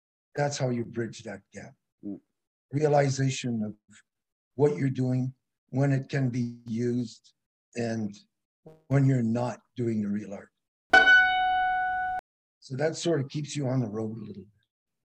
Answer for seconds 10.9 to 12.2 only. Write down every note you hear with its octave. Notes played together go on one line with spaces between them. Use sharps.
F#5